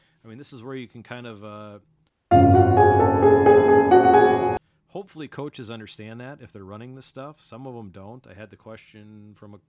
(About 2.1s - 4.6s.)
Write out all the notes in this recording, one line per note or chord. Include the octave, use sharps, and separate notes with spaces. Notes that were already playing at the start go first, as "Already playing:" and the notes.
G#1 F#2 C#3 F4 F5
F#4 F#5
G#4 G#5
A4 A5
G#4 G#5
G#4 G#5
G#4 G#5
F#4 F#5
F#5
G#4 G#5